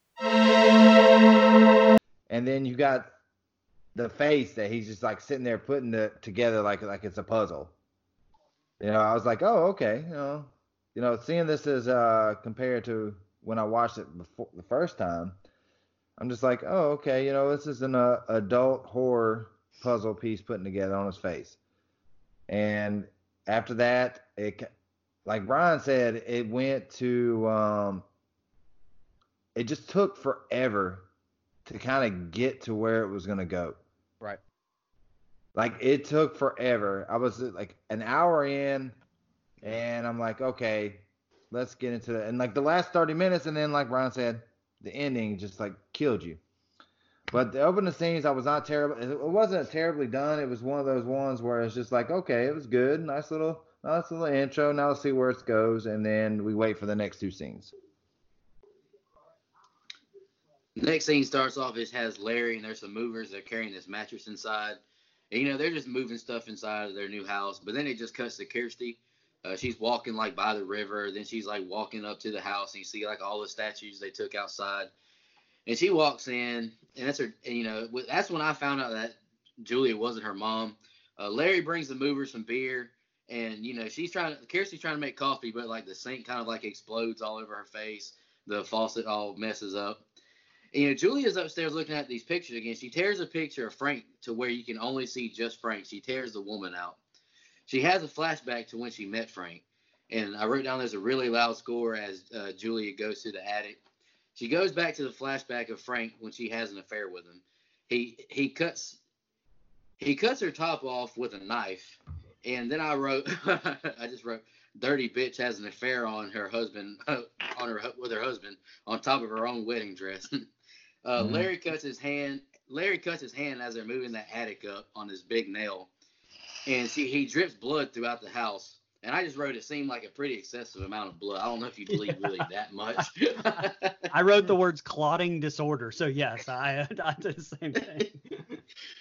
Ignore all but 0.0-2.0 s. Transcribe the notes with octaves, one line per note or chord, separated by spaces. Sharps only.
A3 C5 E5 A#5